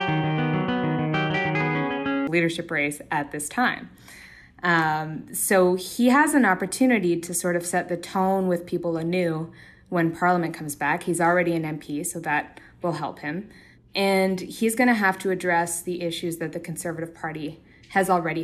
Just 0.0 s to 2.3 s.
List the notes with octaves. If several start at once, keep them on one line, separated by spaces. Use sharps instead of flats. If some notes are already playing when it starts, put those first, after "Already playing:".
Already playing: F#3 G4
D#3
D#3
B3
F#3
B3
D#3
D#3
F#3 G4
F#3 G4
D#3
G#4
B3
C#4
C#4
C#4